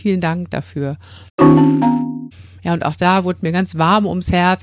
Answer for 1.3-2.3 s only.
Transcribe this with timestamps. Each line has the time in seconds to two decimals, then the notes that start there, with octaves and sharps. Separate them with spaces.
1.38 D#3 C4 D4 E4 F#4 C#5
1.57 C#4
1.82 B3 F5 A#5